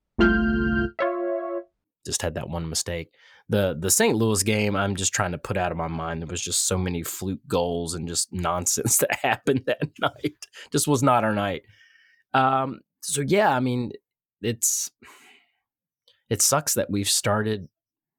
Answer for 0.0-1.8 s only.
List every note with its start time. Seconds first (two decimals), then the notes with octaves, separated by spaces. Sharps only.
0.18 G1 C2 A3 F4 F6 G6
0.99 F4 C#5 E5